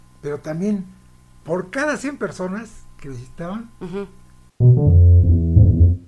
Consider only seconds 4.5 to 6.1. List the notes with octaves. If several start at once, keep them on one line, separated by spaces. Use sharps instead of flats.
B2
D3
F2
F2
E2
G#2
F2
E2
F2